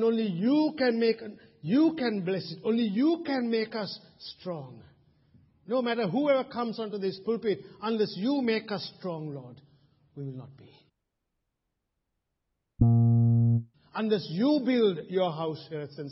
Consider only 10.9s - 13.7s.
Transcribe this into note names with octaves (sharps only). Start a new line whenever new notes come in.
A#2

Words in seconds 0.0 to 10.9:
only you can make, you can bless it. Only you can make us strong. No matter whoever comes onto this pulpit, unless you make us strong, Lord, we will not be.